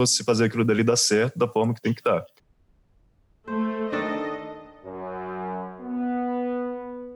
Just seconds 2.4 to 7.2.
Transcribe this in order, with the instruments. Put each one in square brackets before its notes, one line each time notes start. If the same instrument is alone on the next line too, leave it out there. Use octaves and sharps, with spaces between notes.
[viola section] A3 [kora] C5
[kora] D#3 D4 A4 [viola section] D#5
[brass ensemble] F#2
B3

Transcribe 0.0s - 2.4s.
você fazer aquilo dali dar certo da forma que tem que dar.